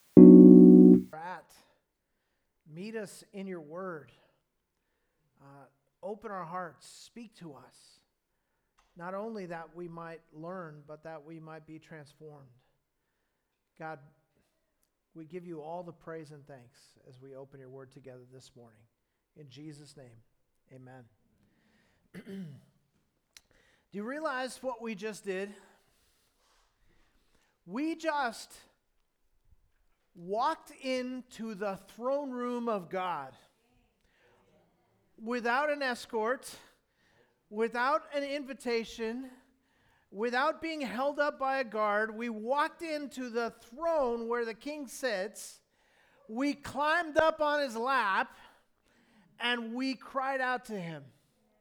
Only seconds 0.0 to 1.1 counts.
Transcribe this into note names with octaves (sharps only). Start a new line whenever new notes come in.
F#3 B3 D4 D#4 F#4